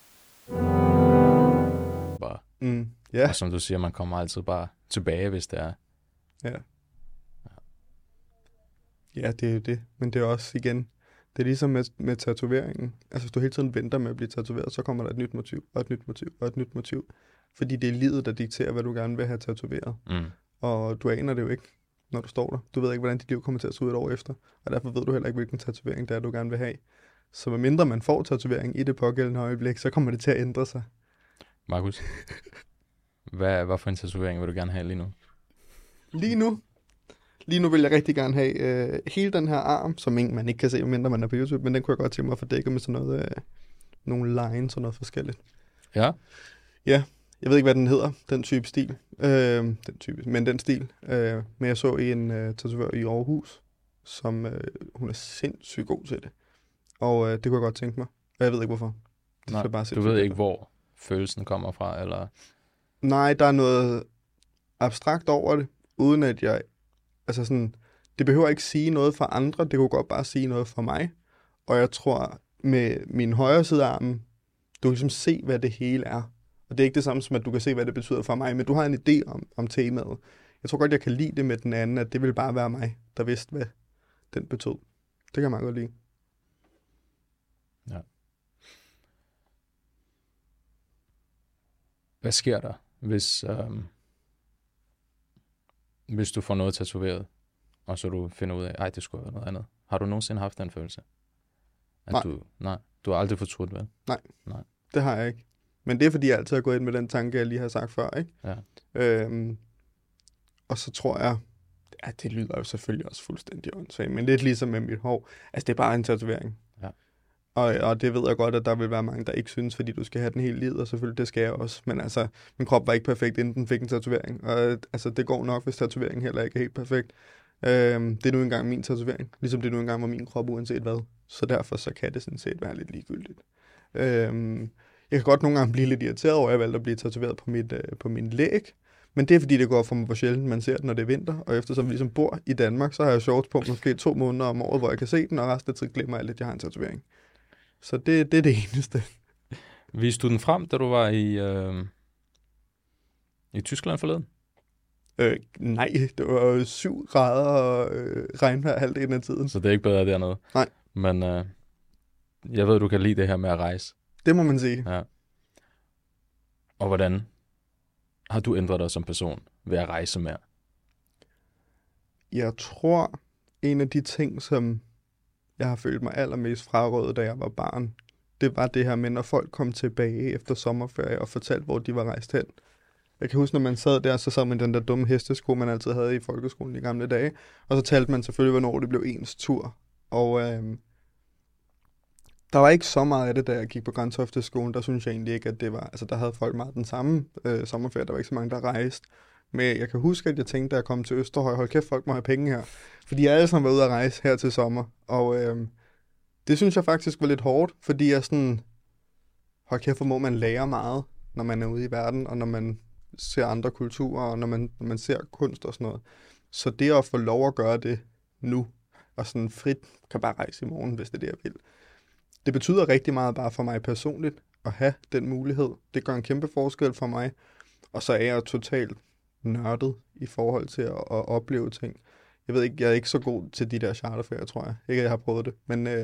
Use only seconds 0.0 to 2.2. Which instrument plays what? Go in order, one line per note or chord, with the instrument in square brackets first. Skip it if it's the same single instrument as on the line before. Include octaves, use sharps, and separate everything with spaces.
[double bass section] F2 C3 D#3 G3 B3